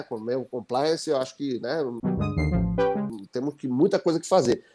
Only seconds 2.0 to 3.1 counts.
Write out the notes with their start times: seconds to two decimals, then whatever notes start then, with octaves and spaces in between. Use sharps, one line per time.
2.03 B2 D#3 F#3 G3
2.17 D2 G2 D3 G#3 D#6
2.37 D#2 D3 C7
2.51 A1 F3
2.78 C#4 G4 B4 G5
2.94 C#3 G#3